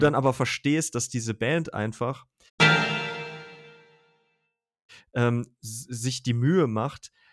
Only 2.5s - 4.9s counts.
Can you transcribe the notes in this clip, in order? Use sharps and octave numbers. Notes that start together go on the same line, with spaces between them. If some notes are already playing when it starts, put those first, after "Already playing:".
A#4 E5 F5 G5 A5